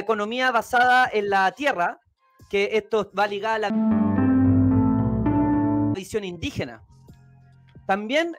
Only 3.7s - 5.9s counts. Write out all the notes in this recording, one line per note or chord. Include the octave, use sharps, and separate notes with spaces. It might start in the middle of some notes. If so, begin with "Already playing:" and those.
Already playing: A3
G2
G2 C4
A1
A2
B1
A2 D4
A2